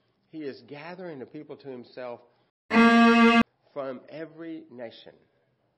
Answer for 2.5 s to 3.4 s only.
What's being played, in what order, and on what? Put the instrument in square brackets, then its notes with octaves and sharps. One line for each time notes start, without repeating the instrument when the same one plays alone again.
[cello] A#3